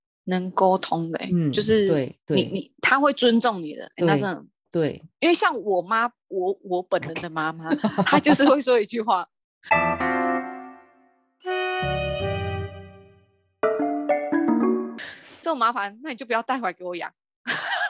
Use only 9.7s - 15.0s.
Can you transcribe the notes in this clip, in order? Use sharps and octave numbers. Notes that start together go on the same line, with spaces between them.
E2 F3 D5 E5 A5
C4 D4 F4 F#4
F#4 D#5 F#6
C#2 C#3 F3 D5
F#2 A2 D#3 G4
A4 D#5 E5 D6 F6 F#6
D4 F5
D5 F#5 C7
D4 E4 G#6
A#3 D#4 E4
A#3 C#4 F#4